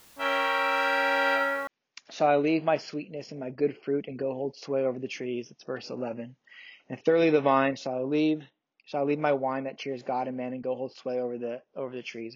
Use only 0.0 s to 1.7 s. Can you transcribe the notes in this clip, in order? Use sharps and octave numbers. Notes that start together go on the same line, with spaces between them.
C#4 A#4 E5 G5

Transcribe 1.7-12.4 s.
Shall I leave my sweetness and my good fruit and go hold sway over the trees? That's verse 11. And thirdly, the vine, shall I leave Shall I leave my wine that cheers God and man and go hold sway over the over the trees?